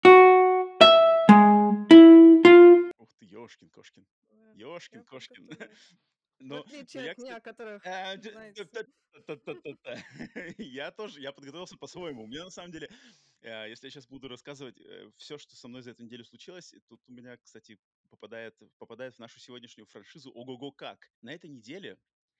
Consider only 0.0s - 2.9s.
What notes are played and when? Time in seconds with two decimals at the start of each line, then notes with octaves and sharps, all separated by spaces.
0.05 F#4
0.81 E5
1.29 G#3
1.91 E4
2.45 F4